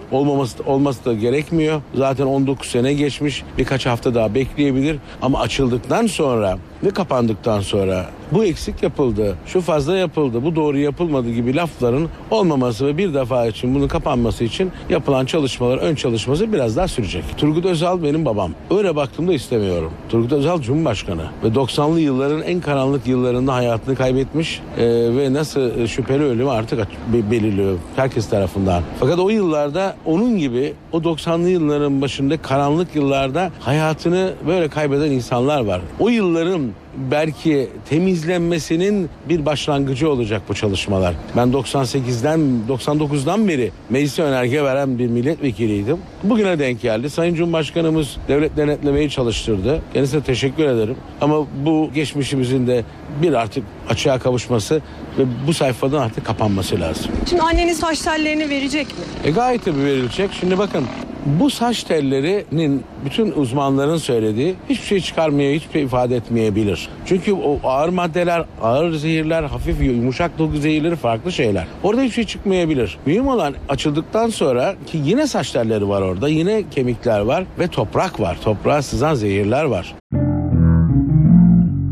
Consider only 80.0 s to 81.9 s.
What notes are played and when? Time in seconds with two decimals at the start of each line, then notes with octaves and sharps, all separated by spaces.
80.12 F1 A2 D4
80.51 E2 B2
80.88 B1 C#3
81.06 C2 D#3
81.25 A#1 F3 A3 A#3
81.66 F#1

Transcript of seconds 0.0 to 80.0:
Olmaması olması da gerekmiyor. Zaten 19 sene geçmiş. Birkaç hafta daha bekleyebilir. Ama açıldıktan sonra ve kapandıktan sonra bu eksik yapıldı, şu fazla yapıldı, bu doğru yapılmadı gibi lafların olmaması ve bir defa için bunun kapanması için yapılan çalışmalar, ön çalışması biraz daha sürecek. Turgut Özal benim babam. Öyle baktığımda istemiyorum. Turgut Özal Cumhurbaşkanı ve 90'lı yılların en karanlık yıllarında hayatını kaybetmiş e, ve nasıl şüpheli ölümü artık be- belirliyor herkes tarafından. Fakat o yıllarda onun gibi o 90'lı yılların başında karanlık yıllarda hayatını böyle kaybeden insanlar var. O yılların belki temizlenmesinin bir başlangıcı olacak bu çalışmalar. Ben 98'den 99'dan beri meclise önerge veren bir milletvekiliydim. Bugüne denk geldi. Sayın Cumhurbaşkanımız devlet denetlemeyi çalıştırdı. Kendisine teşekkür ederim. Ama bu geçmişimizin de bir artık açığa kavuşması ve bu sayfadan artık kapanması lazım. Şimdi anneniz saç tellerini verecek mi? E gayet tabii verilecek. Şimdi bakın bu saç tellerinin bütün uzmanların söylediği hiçbir şey çıkarmaya, hiçbir şey ifade etmeyebilir. Çünkü o ağır maddeler, ağır zehirler, hafif yumuşak doku zehirleri farklı şeyler. Orada hiçbir şey çıkmayabilir. Mühim olan açıldıktan sonra ki yine saç telleri var orada, yine kemikler var ve toprak var. Toprağa sızan zehirler var.